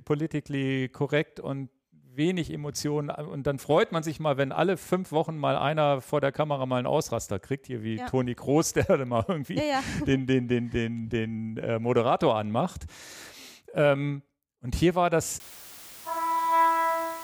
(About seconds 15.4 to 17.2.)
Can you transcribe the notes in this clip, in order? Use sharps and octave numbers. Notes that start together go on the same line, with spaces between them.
E4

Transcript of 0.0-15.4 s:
politically korrekt und wenig Emotionen. Und dann freut man sich mal, wenn alle fünf Wochen mal einer vor der Kamera mal einen Ausraster kriegt, hier wie Ja. Toni Kroos, der dann mal irgendwie Ja, ja. den, den, den, den, den äh, Moderator anmacht. Ähm, und hier war das,